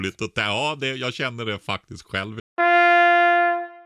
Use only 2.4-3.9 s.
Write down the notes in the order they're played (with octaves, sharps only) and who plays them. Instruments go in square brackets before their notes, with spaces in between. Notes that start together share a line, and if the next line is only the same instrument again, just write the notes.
[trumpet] F4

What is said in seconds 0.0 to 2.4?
roligt. Att, ja, det, jag känner det faktiskt själv